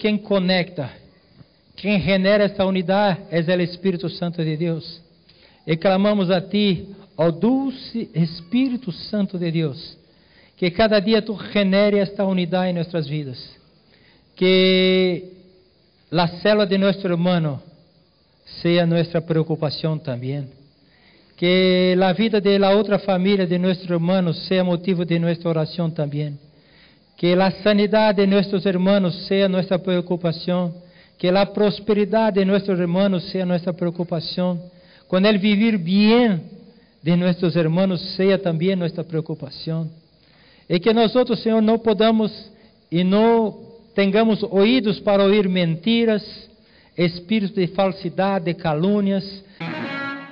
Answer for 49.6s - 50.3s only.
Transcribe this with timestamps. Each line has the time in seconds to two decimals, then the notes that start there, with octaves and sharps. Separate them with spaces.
49.61 E3
49.67 B2
49.72 D#4
49.78 A#2
49.84 C#4